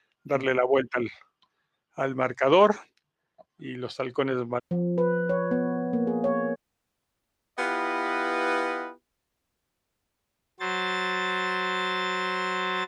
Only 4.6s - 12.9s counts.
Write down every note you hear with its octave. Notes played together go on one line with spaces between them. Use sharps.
F3
B4
C#5
B3
A#3
G#4
C#5
B3 E4 F4 G4 B4 D#5
F#3 C5 A6